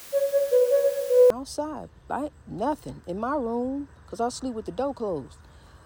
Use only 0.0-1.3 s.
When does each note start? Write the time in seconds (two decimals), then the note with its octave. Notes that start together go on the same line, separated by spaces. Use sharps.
0.13 C#5
0.32 C#5
0.51 B4
0.70 C#5
1.09 B4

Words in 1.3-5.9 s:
outside. I nothing in my room because I sleep with the door closed.